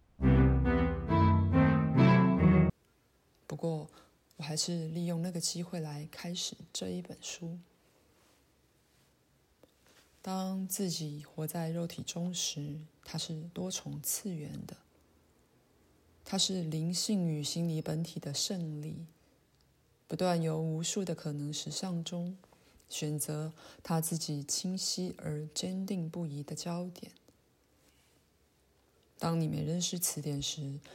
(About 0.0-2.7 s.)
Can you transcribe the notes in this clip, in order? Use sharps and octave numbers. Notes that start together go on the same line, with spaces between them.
C2 C3 E3 G3 B3
E2 C3 E3 B3
F#2 D#3 A3 E4
D#2 D#3 A3 C4
C3 F#3 A3 E4
E2 D#3 F#3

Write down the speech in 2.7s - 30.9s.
不过，我还是利用那个机会来开始这一本书。当自己活在肉体中时，它是多重次元的，它是灵性与心理本体的胜利，不断由无数的可能实相中选择他自己清晰而坚定不移的焦点。当你没认识此点时，